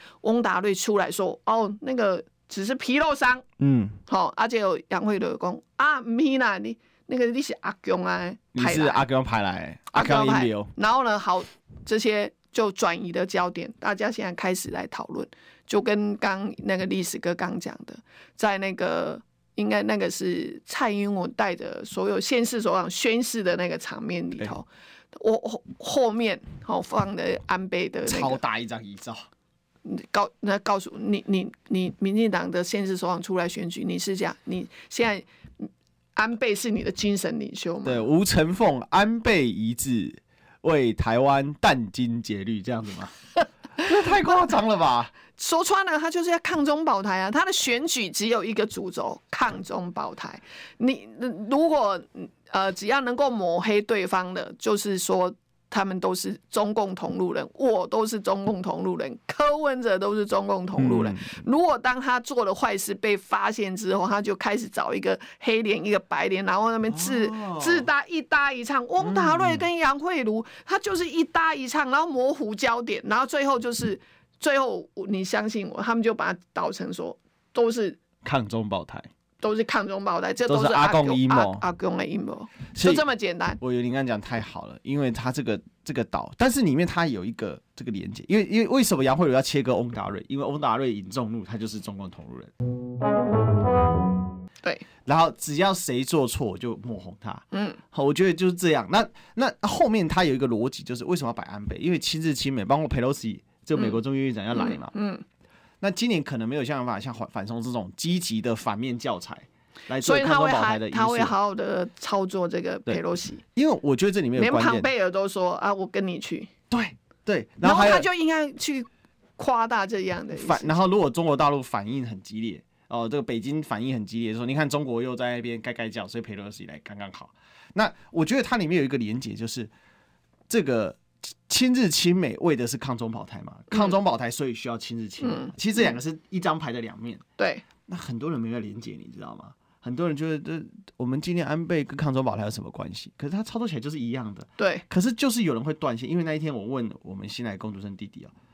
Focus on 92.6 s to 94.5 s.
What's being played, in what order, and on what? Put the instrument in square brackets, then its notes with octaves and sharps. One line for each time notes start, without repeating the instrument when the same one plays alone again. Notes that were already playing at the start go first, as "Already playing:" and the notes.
Already playing: [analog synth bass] B2
[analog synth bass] C#3 [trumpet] G#3
[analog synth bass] B2
G#2
[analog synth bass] A2 [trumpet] A3
[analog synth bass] G#2
[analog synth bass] F#2 [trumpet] B3
[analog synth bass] E2
F#2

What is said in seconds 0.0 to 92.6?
翁达瑞出来说：“哦，那个只是皮肉伤，嗯，好、哦，而且有杨慧的讲啊，咪啦，你那个你是阿公啊，你是阿公派来，阿公派，然后呢，好，这些就转移的焦点，大家现在开始来讨论。”就跟刚那个历史哥刚讲的，在那个应该那个是蔡英文带着所有县市首长宣誓的那个场面里头，我后后面好放的安倍的、那个、超大一张遗照，告那告诉你你你民进党的县市首长出来选举，你是这样，你现在安倍是你的精神领袖吗？对，吴成凤安倍遗志为台湾殚精竭虑这样子吗？这太夸张了吧？说穿了，他就是要抗中保台啊！他的选举只有一个主轴，抗中保台。你如果呃，只要能够抹黑对方的，就是说。他们都是中共同路人，我都是中共同路人，柯文哲都是中共同路人。如果当他做了坏事被发现之后，他就开始找一个黑脸一个白脸，然后那边自自搭一搭一唱，翁达瑞跟杨慧如，他就是一搭一唱，然后模糊焦点，然后最后就是最后你相信我，他们就把它导成说都是抗中保台。都是抗中保台，这都是阿共阴谋，阿共的阴谋，就这么简单。我觉得你刚刚讲太好了，因为他这个这个岛，但是里面他有一个这个连接，因为因为为什么杨慧如要切割翁达瑞？因为翁达瑞引众怒，他就是中共同路人。